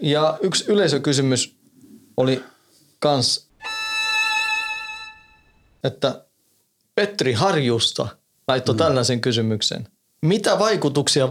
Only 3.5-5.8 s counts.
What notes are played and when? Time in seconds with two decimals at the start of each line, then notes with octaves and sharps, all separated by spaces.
3.63 A5 E6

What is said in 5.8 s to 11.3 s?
että Petri Harjusta laittoi mm. tällaisen kysymyksen. Mitä vaikutuksia